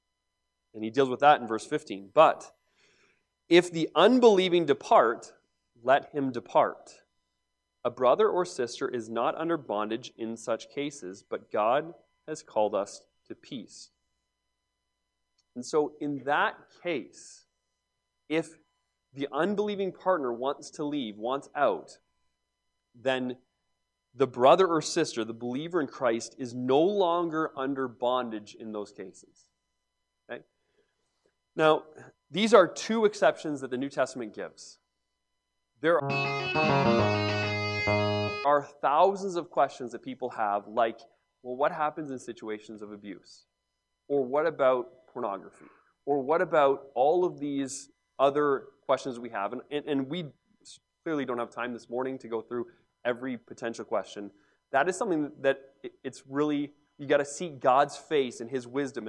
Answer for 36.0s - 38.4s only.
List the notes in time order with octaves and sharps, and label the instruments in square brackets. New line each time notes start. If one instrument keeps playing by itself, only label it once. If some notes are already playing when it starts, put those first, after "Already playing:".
Already playing: [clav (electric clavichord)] C#3
[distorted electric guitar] F#4
G#4
F#4
[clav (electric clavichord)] D#3 [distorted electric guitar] F#4
[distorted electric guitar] G#3
[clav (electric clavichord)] C#3 [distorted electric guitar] F#3
[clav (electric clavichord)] A#2 [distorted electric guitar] G#3
[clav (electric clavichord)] G#2 [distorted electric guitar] F#4
[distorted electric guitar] D#4
F#4
G#4
[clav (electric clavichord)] G#2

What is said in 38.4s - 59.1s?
are thousands of questions that people have, like, well, what happens in situations of abuse? Or what about pornography? Or what about all of these other questions we have? And, and, and we clearly don't have time this morning to go through every potential question that is something that it's really, you got to seek God's face and His wisdom